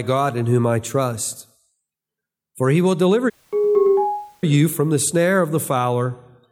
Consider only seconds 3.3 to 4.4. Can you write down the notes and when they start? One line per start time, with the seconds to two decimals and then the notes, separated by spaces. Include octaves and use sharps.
3.53 G#4
3.64 G#4
3.75 G4
3.86 G4
3.97 G#5